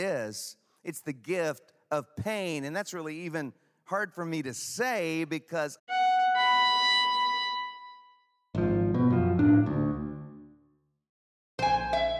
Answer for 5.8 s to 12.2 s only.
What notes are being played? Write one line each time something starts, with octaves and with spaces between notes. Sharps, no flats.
F#5
B5
G#1 F3
B2
F#2 F3
A2 D4
D2
A#1 C5 G#5
E5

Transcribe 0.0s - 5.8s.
is it's the gift of pain, and that's really even hard for me to say because